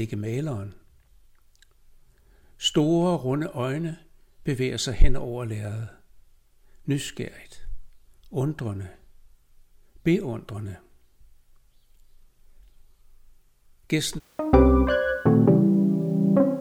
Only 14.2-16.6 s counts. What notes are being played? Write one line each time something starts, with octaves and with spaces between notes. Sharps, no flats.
D#4
C2 C4 C#4 G4 B4 D6
C5 D5 F#6 G#6
A#2 D#3 A3 C4 F#4
C#3 E3 G3
C4 C#4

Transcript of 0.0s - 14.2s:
ikke maleren. Store, runde øjne bevæger sig hen over lærredet. Nysgerrigt, undrende, beundrende. Gæsten